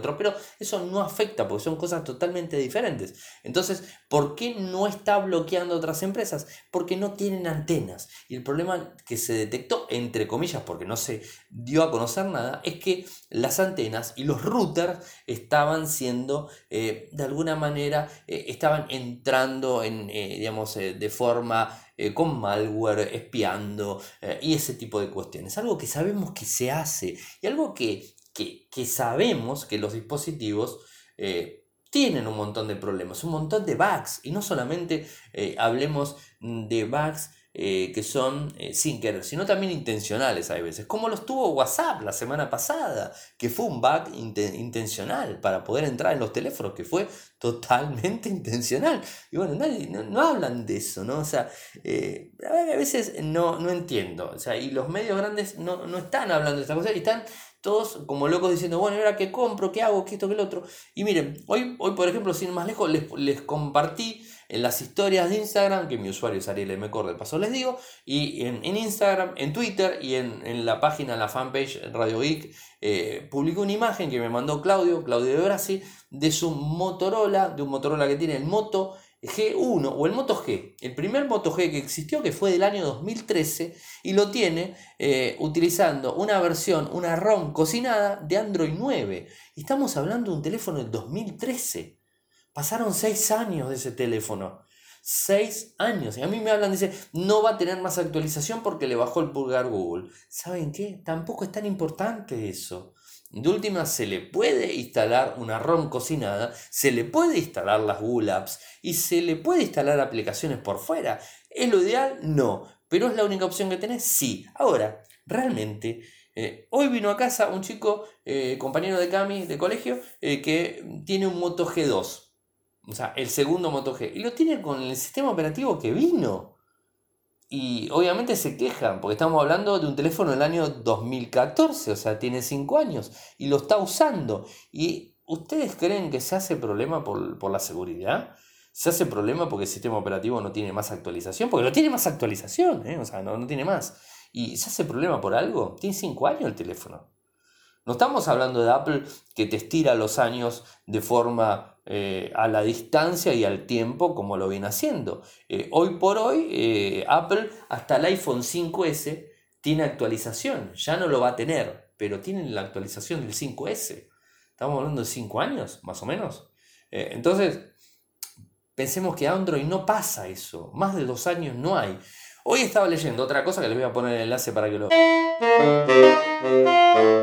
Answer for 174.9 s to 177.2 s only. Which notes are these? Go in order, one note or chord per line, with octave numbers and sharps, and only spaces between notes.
E4
A#3
D3
C3
D#4
D#4
C3
F4
A2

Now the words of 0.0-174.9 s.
otro, pero eso no afecta porque son cosas totalmente diferentes. Entonces, ¿por qué no está bloqueando otras empresas? Porque no tienen antenas. Y el problema que se detectó, entre comillas, porque no se dio a conocer nada, es que las antenas y los routers estaban siendo, eh, de alguna manera, eh, estaban entrando en, eh, digamos, de forma con malware, espiando y ese tipo de cuestiones. Algo que sabemos que se hace y algo que, que sabemos que los dispositivos tienen un montón de problemas, un montón de bugs. Y no solamente hablemos de bugs eh, que son eh, sin querer, sino también intencionales hay veces, como los tuvo WhatsApp la semana pasada, que fue un bug intencional para poder entrar en los teléfonos, que fue totalmente intencional. Y bueno, nadie, no, hablan de eso, ¿no? O sea, eh, a veces no, no entiendo, o sea, y los medios grandes no, no están hablando de esta cosa y están todos como locos diciendo, bueno, ahora qué compro? ¿Qué hago? ¿Qué esto? ¿Qué lo otro? Y miren, hoy, hoy por ejemplo, sin más lejos, les, les compartí en las historias de Instagram, que mi usuario es Ariel M. de paso les digo, y en, Instagram, en Twitter y en, la página, en la fanpage Radio Geek, eh, publicó una imagen que me mandó Claudio, Claudio de Brasi, de su Motorola, de un Motorola que tiene el Moto G1 o el Moto G, el primer Moto G que existió, que fue del año 2013, y lo tiene eh, utilizando una versión, una ROM cocinada de Android 9. Estamos hablando de un teléfono del 2013. Pasaron seis años de ese teléfono. Seis años. Y a mí me hablan, dice, no va a tener más actualización porque le bajó el pulgar Google. ¿Saben qué? Tampoco es tan importante eso. De última, se le puede instalar una ROM cocinada, se le puede instalar las Google Apps y se le puede instalar aplicaciones por fuera. ¿Es lo ideal? No. ¿Pero es la única opción que tenés? Sí. Ahora, realmente, eh, hoy vino a casa un chico, eh, compañero de Cami de colegio, eh, que tiene un Moto G2 o sea, el segundo Moto G. Y lo tiene con el sistema operativo que vino. Y obviamente se quejan, porque estamos hablando de un teléfono del año 2014, o sea, tiene 5 años, y lo está usando. ¿Y ustedes creen que se hace problema por, la seguridad? ¿Se hace problema porque el sistema operativo no tiene más actualización? Porque no tiene más actualización, ¿eh? o sea, no, no tiene más. ¿Y se hace problema por algo? Tiene 5 años el teléfono. No estamos hablando de Apple que te estira los años de forma eh, a la distancia y al tiempo como lo viene haciendo. Eh, hoy por hoy, eh, Apple hasta el iPhone 5S tiene actualización, ya no lo va a tener, pero tiene la actualización del 5S. Estamos hablando de 5 años, más o menos. entonces, pensemos que Android no pasa eso, más de dos años no hay. Hoy estaba leyendo otra cosa que les voy a poner el enlace para que lo